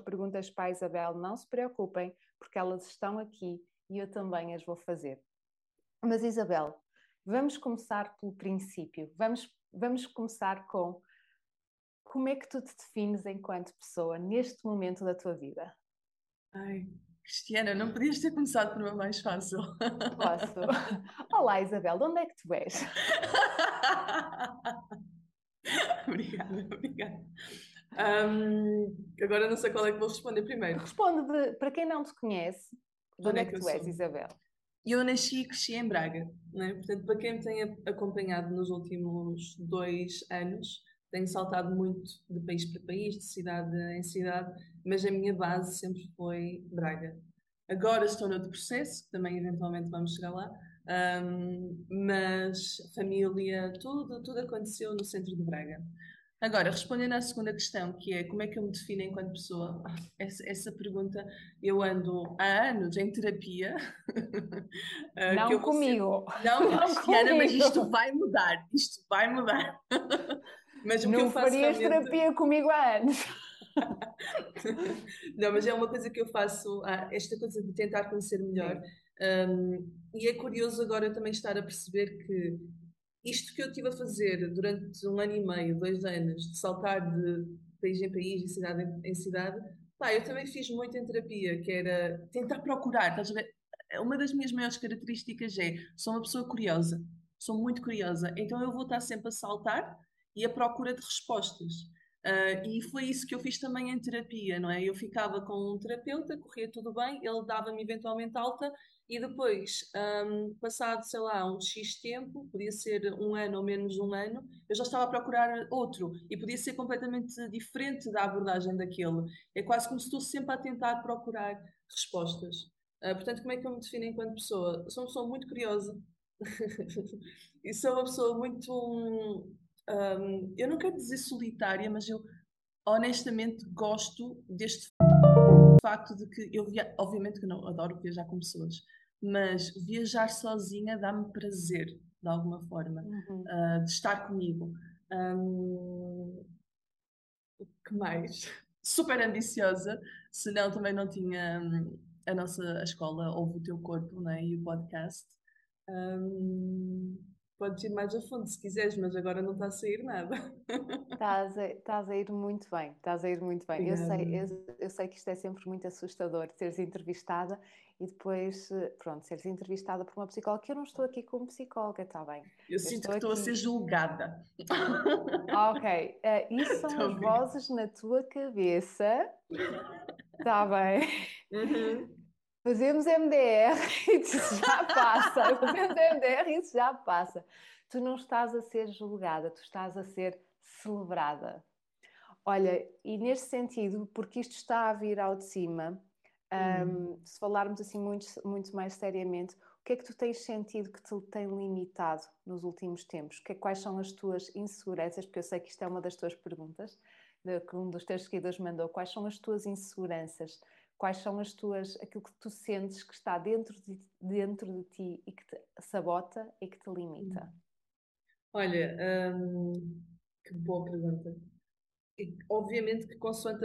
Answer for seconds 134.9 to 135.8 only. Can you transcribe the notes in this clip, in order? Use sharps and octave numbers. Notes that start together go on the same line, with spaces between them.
E2 D3 F3 E5
F5
D5
A#4
E2 D3 F3 G4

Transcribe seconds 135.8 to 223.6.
facto de que eu via, obviamente que não adoro viajar com pessoas, mas viajar sozinha dá-me prazer de alguma forma uhum. uh, de estar comigo. Um, o que mais? Super ambiciosa, senão também não tinha um, a nossa a escola Ouve o Teu Corpo né, e o podcast. Um, Podes ir mais a fundo se quiseres, mas agora não está a sair nada. Estás a, estás a ir muito bem, estás a ir muito bem. Eu sei, eu, eu, sei que isto é sempre muito assustador, seres entrevistada e depois, pronto, seres entrevistada por uma psicóloga, que eu não estou aqui como psicóloga, está bem? Eu, eu sinto que estou aqui... a ser julgada. Ok, uh, isso são as vozes na tua cabeça, está bem? Uhum. Fazemos MDR e isso já passa. Fazemos MDR e isso já passa. Tu não estás a ser julgada, tu estás a ser celebrada. Olha, e neste sentido, porque isto está a vir ao de cima, um, se falarmos assim muito, muito mais seriamente, o que é que tu tens sentido que te tem limitado nos últimos tempos? Que, quais são as tuas inseguranças? Porque eu sei que isto é uma das tuas perguntas, que um dos teus seguidores mandou. Quais são as tuas inseguranças? Quais são as tuas, aquilo que tu sentes que está dentro de, dentro de ti e que te sabota e que te limita? Olha, hum, que boa pergunta. E, obviamente que consoante